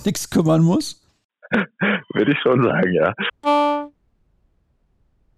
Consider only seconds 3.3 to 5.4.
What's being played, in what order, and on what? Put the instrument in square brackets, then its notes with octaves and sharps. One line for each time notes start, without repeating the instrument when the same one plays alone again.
[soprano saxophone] D4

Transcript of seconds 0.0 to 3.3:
nichts kümmern musst? Würde ich schon sagen, ja.